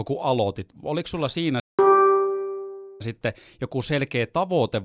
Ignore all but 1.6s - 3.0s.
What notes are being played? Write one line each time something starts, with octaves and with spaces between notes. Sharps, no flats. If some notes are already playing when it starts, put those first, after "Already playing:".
G4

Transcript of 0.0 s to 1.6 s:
kun aloitit. Oliko sulla siinä